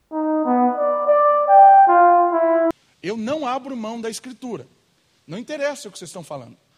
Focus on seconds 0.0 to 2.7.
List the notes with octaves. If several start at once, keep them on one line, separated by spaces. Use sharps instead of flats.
D#4
B3
D5
D5
G5
F4
E4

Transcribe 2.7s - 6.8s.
Eu não abro mão da escritura. Não interessa o que vocês estão falando.